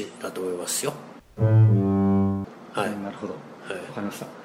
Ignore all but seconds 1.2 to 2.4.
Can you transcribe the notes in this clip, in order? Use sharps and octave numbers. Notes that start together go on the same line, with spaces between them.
A2
G2